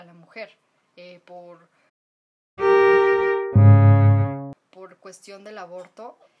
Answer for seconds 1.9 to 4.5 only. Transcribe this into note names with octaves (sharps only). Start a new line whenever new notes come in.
G4 A#4
G#2 C#3